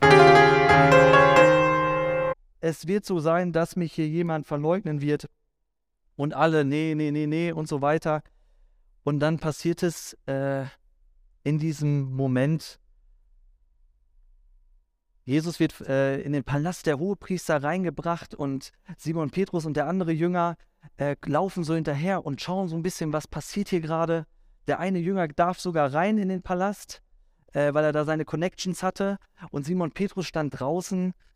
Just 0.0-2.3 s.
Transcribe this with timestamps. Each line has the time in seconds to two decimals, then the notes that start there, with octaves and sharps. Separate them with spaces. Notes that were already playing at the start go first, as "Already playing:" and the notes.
0.02 D#2 C#3 G#4
0.11 G4
0.19 F4
0.27 G4
0.35 G#4
0.69 D#2 C#3 G#4
0.92 C5
1.13 C#5
1.36 D#3 C5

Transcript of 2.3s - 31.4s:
es wird so sein, dass mich hier jemand verleugnen wird. Und alle, nee, nee, nee, nee und so weiter. Und dann passiert es, äh, in diesem Moment. Jesus wird äh, in den Palast der Hohepriester reingebracht und Simon Petrus und der andere Jünger äh, laufen so hinterher und schauen so ein bisschen, was passiert hier gerade. Der eine Jünger darf sogar rein in den Palast, äh, weil er da seine Connections hatte. Und Simon Petrus stand draußen